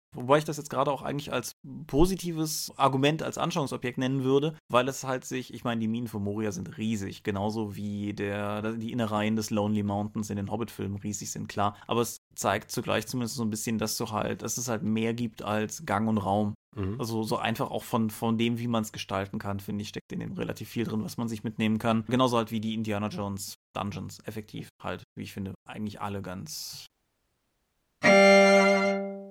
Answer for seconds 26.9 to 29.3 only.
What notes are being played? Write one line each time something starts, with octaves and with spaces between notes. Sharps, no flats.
G3 F5